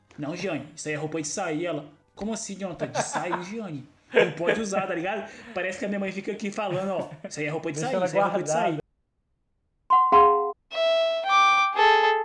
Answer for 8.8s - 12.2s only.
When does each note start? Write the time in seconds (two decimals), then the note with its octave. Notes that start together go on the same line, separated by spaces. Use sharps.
9.90 F#5 C6
10.12 C#4 G#4 F5 F#5 A#5 C6
10.73 E5
11.26 G5 D6
11.74 G#4 A4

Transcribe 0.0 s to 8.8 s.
não, Gianni, isso aí é roupa de sair. Ela, como assim, Jonathan? De sair, Gianni? Não pode usar, tá ligado? Parece que a minha mãe fica aqui falando, ó, isso aí é roupa de Deixa sair, isso aí é roupa de sair.